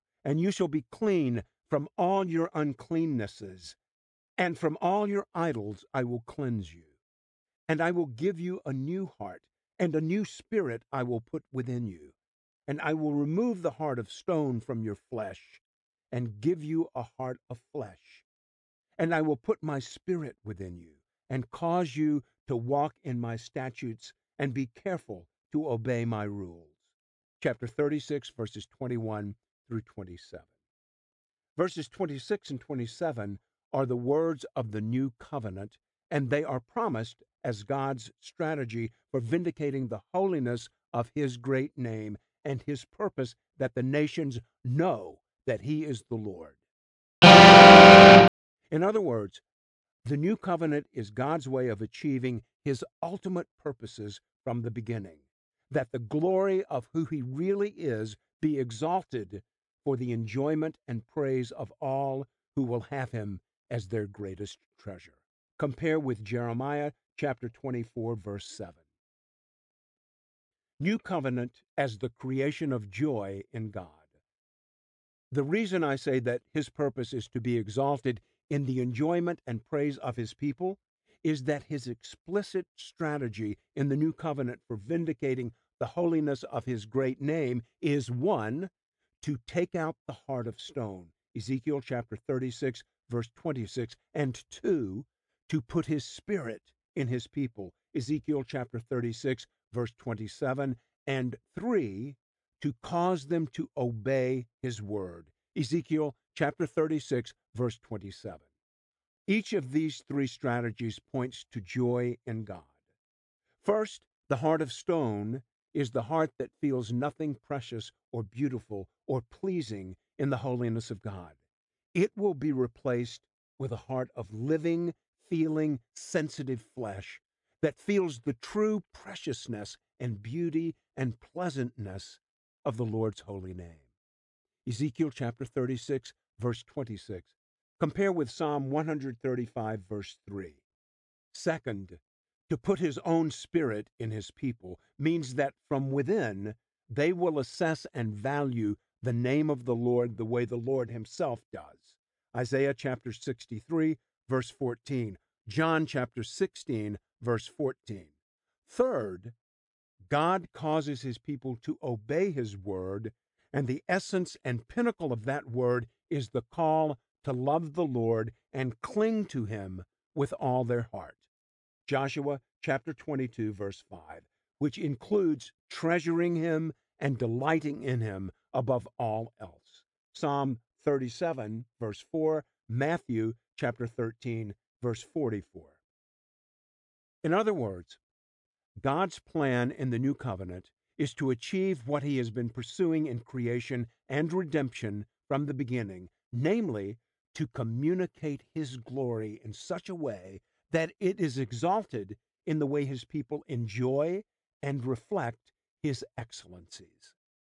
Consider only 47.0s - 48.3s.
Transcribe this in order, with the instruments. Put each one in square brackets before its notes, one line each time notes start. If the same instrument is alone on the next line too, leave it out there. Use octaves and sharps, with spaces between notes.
[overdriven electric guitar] F3 G3